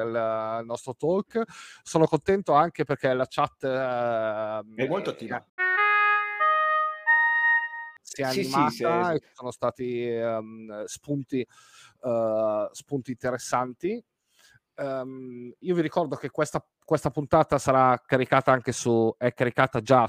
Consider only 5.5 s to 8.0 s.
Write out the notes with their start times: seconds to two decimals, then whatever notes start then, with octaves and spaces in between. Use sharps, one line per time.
5.59 F#4
5.77 G#4
6.40 D#5
7.07 A#5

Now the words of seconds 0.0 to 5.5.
al, nostro talk. Sono contento anche perché la chat eh, è molto attiva.